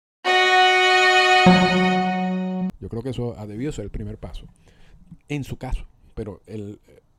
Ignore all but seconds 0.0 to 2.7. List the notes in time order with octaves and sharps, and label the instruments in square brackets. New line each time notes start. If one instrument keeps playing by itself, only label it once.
[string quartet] F#4 D#5
[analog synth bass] F#3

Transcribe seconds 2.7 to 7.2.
Yo creo que eso ha debido ser el primer paso. En su caso, pero él eh,